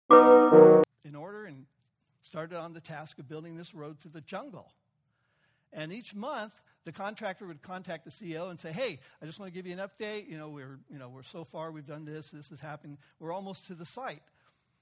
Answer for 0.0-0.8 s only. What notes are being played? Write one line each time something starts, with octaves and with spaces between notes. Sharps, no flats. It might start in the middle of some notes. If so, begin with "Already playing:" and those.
B3 D#4 B4 D6
D#3 F#3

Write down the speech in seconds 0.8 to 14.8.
in order and started on the task of building this road through the jungle. And each month, the contractor would contact the CEO and say, "Hey, I just want to give you an update. You know, we're you know we're so far, we've done this, this has happened. We're almost to the site."